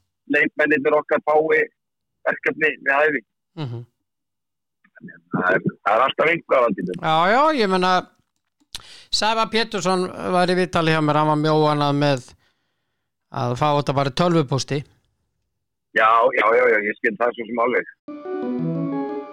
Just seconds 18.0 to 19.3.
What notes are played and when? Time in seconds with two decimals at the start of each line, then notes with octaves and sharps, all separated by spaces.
18.08 D4
18.25 F#4
18.42 B3
18.59 E3
18.75 C#4
18.92 G#4
19.09 D4